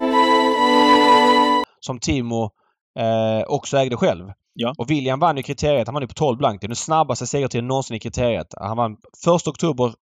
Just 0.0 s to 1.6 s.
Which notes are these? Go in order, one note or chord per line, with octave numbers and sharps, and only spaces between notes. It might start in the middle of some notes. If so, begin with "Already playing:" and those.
Already playing: C4 E4 A4
B5
B3 D4 A4 B5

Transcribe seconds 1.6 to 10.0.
som Timo eh, också ägde själv. Ja. Och William vann ju kriteriet. Han vann ju på 12 blankt. Det är den snabbaste segertiden någonsin i kriteriet. Han vann 1 oktober